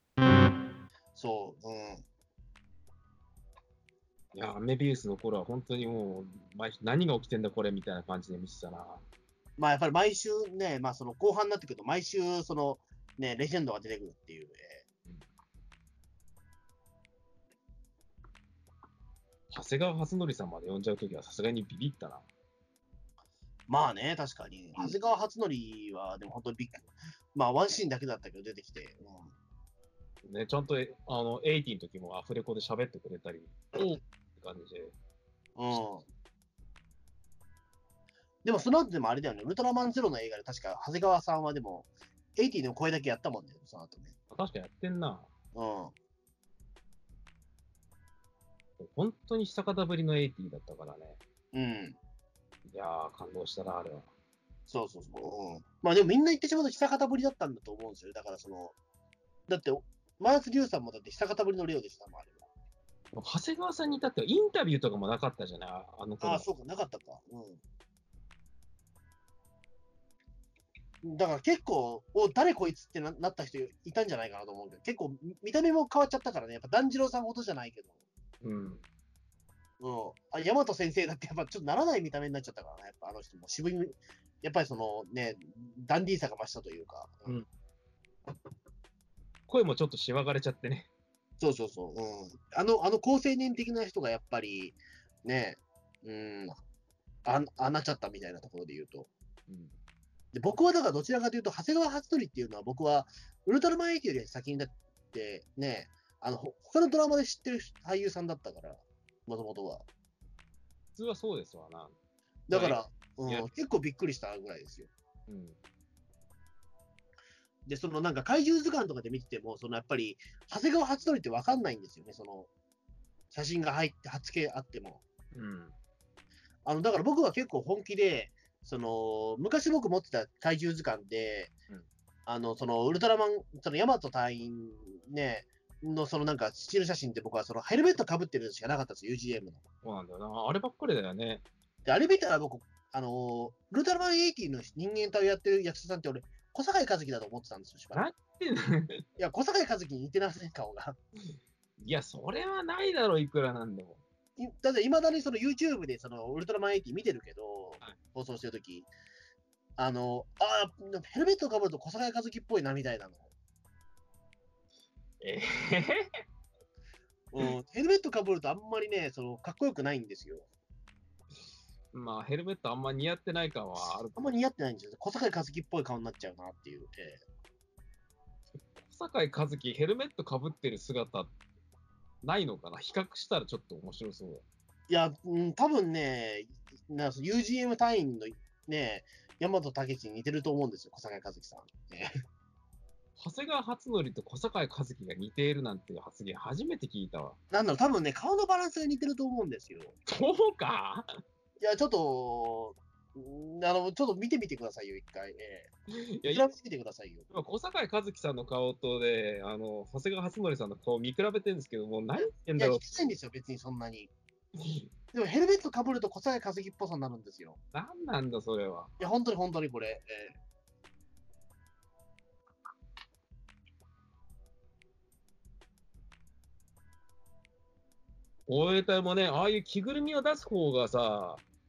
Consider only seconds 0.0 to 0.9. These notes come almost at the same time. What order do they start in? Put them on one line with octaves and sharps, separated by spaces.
C3 C4 F#3 G2